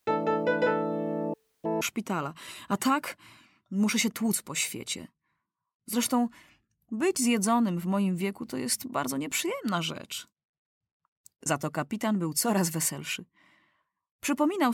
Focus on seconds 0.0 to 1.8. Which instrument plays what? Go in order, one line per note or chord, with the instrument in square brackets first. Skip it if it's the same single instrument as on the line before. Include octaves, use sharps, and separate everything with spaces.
[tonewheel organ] E3 A3 D4 [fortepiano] A4
[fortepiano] A4
B4
B4
A4
[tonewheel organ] E3 A3 E4 A4